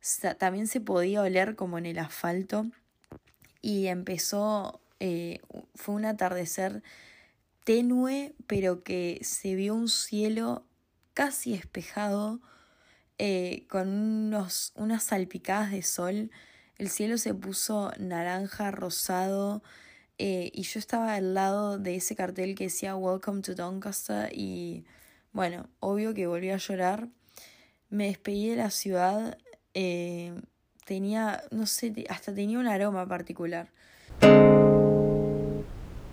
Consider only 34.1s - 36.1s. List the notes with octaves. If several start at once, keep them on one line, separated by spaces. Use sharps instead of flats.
D3 G#3 C4